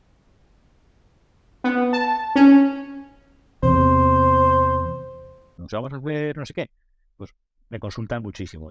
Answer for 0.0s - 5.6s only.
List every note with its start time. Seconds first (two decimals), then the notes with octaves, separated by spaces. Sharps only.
1.64 B3
1.93 A5
2.36 C#4
3.63 E2 C3 C5